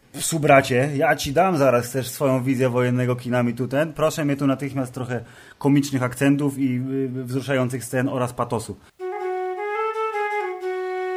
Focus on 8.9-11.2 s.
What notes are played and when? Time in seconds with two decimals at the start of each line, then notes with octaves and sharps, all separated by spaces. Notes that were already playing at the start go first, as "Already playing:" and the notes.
8.99 F#4
9.12 G#4
9.19 F#4
9.57 G#4
9.75 A4
9.94 A4
10.13 G#4
10.30 G#4
10.41 F#4
10.61 F#4